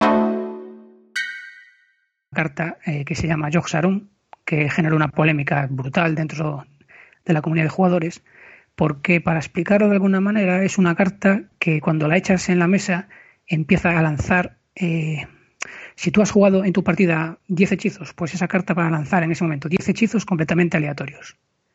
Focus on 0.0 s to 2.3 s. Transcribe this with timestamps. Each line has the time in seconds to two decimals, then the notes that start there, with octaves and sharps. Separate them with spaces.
0.01 A3 D4 E4 F#4 C5 D#5
1.16 F#6 G6 A#6 B6 C#7